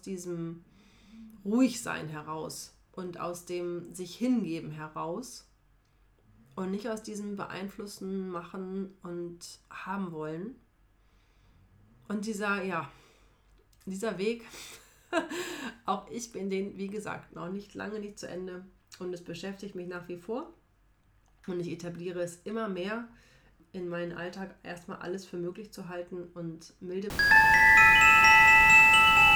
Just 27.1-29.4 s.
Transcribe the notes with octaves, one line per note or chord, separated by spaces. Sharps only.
G#6
A5 A6
B6
E6 D#7
F#7
E7
A5 B6
E7
E6 E7
F#7
F#7
G#5 E7